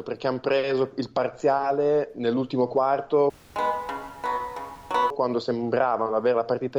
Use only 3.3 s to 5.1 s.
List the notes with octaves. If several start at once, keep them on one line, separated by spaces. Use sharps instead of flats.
G#3 B3
C#3
F#3 B3
C#3
F#3 B3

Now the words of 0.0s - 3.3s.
perché hanno preso il parziale nell'ultimo quarto